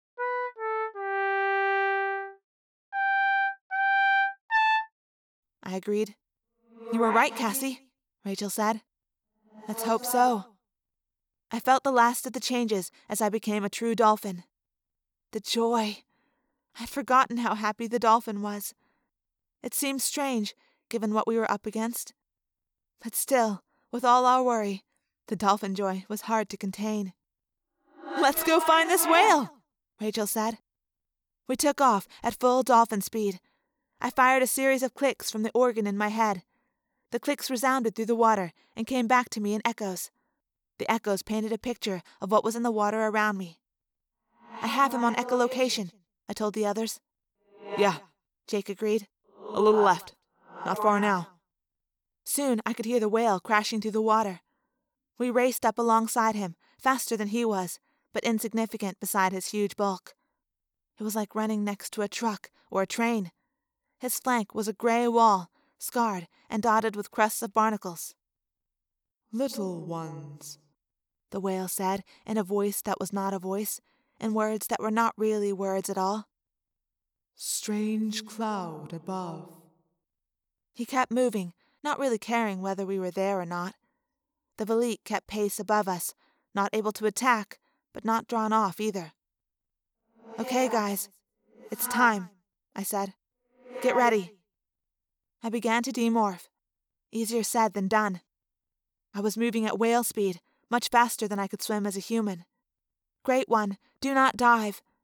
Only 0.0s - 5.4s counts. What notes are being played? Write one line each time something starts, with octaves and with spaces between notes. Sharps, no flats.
B4
A4
G4
G5
G5
A5